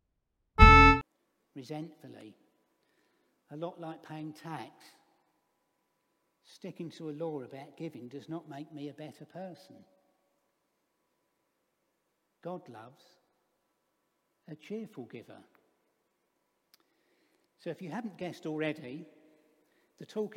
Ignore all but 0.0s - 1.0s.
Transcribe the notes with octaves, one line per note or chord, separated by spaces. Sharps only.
E1 C#4 A4